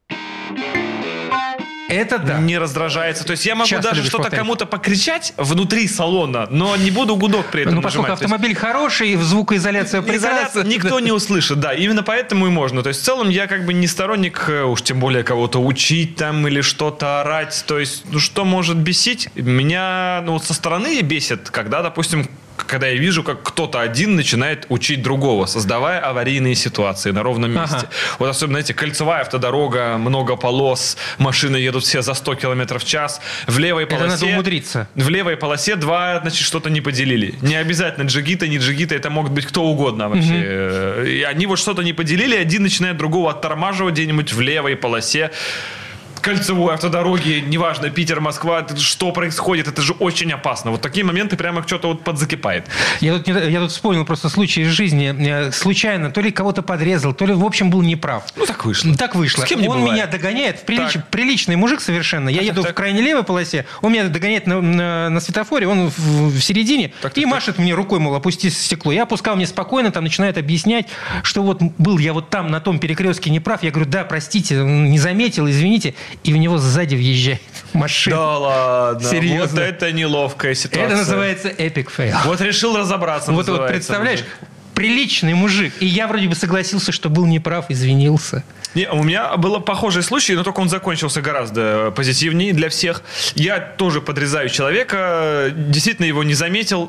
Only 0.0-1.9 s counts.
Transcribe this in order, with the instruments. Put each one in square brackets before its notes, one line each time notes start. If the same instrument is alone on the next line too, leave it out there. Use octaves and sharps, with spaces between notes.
[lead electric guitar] G3 D#4
C4 G#4
[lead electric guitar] A2 D4 [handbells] F4 A6 C7
[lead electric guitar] B3 G#4
[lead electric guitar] C5 G5 [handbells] C6 F#6
[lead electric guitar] D#4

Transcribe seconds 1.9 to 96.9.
Это да. Не раздражается. То есть я могу Часто даже что-то повторять. кому-то покричать внутри салона, но не буду гудок при этом Ну, поскольку нажимать. Есть автомобиль хороший, звукоизоляция изоляция прекрасна. никто не услышит, да. Именно поэтому и можно. То есть в целом я как бы не сторонник, э, уж тем более кого-то учить там или что-то орать. То есть, ну что может бесить? Меня, ну, со стороны бесит, когда, допустим, когда я вижу, как кто-то один начинает учить другого, создавая аварийные ситуации на ровном месте. Ага. Вот особенно, знаете, кольцевая автодорога, много полос, машины едут все за 100 км в час. В левой Это полосе... надо умудриться. В левой полосе два, значит, что-то не поделили. Не обязательно джигита, не джигита, это могут быть кто угодно вообще. Э, И они вот что-то не поделили, один начинает другого оттормаживать где-нибудь в левой полосе кольцевой автодороги, неважно, Питер, Москва, что происходит, это же очень опасно. Вот такие моменты прямо что-то вот подзакипает. Я тут, я тут вспомнил просто случай из жизни. Э, Случайно то ли кого-то подрезал, то ли, в общем, был неправ. Ну, так вышло. Так вышло. С кем не он бывает. меня догоняет. Прилич- Так. Приличный мужик совершенно. Я Так, еду так, в крайне левой полосе, он меня догоняет на, на- на светофоре, он в, в середине Так, так, и так. машет мне рукой, мол, опусти стекло. Я опускал мне спокойно, там начинает объяснять, что вот был я вот там, на том перекрестке неправ. Я говорю, да, простите, не заметил, извините. И в него сзади въезжает машина. Да ладно. Серьезно. Вот это неловкая ситуация. Это называется epic fail. Вот решил разобраться. Вот, вот представляешь, приличный мужик. И я вроде бы согласился, что был неправ, извинился. Не, у меня был похожий случай, но только он закончился гораздо позитивнее для всех. Я тоже подрезаю человека, действительно его не заметил.